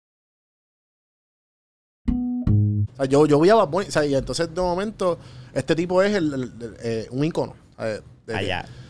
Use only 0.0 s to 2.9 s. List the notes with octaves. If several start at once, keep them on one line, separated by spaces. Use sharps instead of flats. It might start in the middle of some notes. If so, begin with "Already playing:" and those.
B3
G#2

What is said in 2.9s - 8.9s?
O sea, yo, yo vi a Bad Bunny, o sea, y entonces de momento este tipo es el, el- el- eh, un icono. Allá.